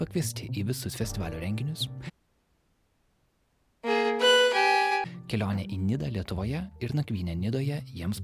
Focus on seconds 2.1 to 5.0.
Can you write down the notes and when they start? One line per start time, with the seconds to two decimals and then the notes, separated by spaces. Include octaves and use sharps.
3.84 A#3 G#4
4.20 B4 F#6
4.54 G4 G#5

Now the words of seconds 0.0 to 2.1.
pakviesti į visus festivalio renginius,